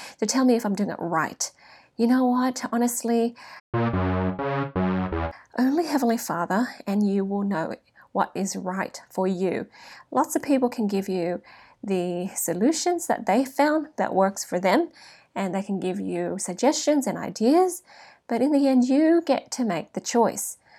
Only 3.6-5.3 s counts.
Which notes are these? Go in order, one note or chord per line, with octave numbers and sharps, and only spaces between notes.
A#2
F#2
C#3
F#2
E2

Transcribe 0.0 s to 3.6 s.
to tell me if I'm doing it right. You know what? Honestly,